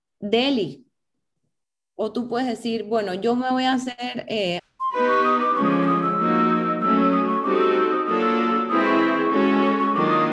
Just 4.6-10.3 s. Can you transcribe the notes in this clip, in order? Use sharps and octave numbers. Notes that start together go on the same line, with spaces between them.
C6
B3 D#4 G4 B4 B5
C#6
D#6
D6
D3 F3 G#3 C#4 C#6
D#6
D6
D6
D#6
E6
F3 A#3 D#4 F#4
F#3 A3 C#4 E6
D#6
C#6
G3 C4 D#4 F#4 A4 D6
D#6
E6
E6
D#6
F#3 A#3 D4 F4 A4 D#6
E6
E3 G#3 C4 E4 G#4 D#6
C#6
G#3 C#4 F#4 A4
C#6
C#6
D#3 F#3 A#3 D4 F4 D6
D#6